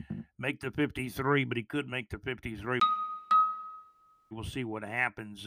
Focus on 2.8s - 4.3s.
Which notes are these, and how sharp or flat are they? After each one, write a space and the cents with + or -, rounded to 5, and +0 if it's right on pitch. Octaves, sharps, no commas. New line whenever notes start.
D#6 +10
D#6 +35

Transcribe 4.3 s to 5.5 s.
We'll see what happens.